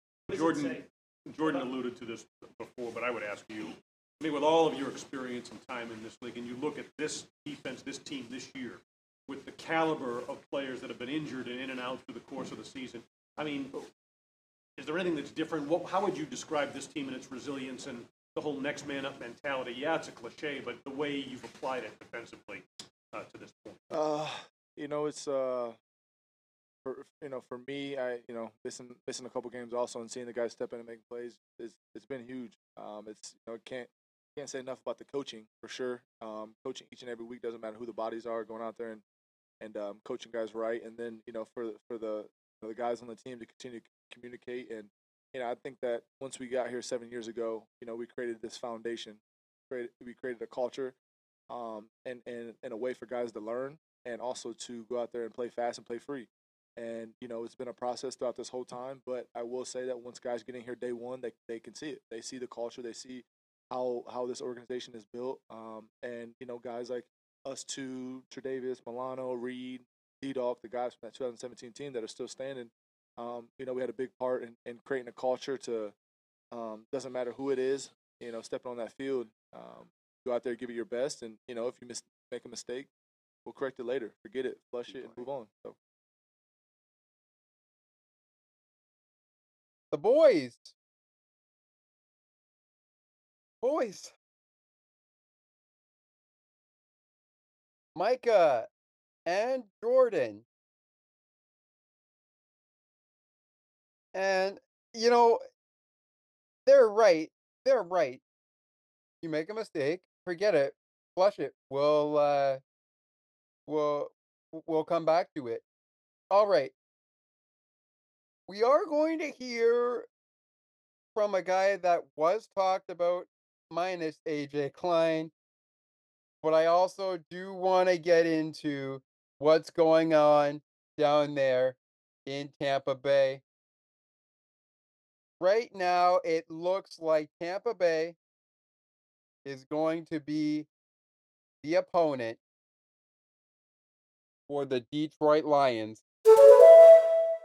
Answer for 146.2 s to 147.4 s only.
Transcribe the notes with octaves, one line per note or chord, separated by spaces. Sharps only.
A4
C#5
B4
E5